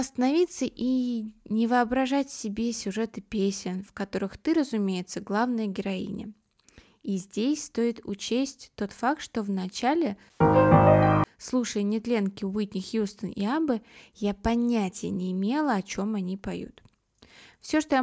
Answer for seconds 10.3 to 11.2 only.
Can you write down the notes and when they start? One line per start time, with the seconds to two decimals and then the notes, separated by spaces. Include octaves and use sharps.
10.40 G#1 A#4
10.56 C5
10.71 G#1 D5
10.87 D#5
11.02 G5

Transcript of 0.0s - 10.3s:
остановиться и не воображать себе сюжеты песен, в которых ты, разумеется, главная героиня. И здесь стоит учесть тот факт, что в начале,